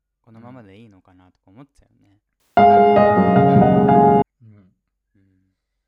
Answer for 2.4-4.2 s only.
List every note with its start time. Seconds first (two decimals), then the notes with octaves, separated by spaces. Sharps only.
2.57 G#3 F5
2.77 G#3
2.96 G#3 D#5
3.17 F#2
3.36 C#3 F5
3.56 D#2
3.61 D#5 F#5
3.76 G#3
3.88 F5 G#5
3.95 G#3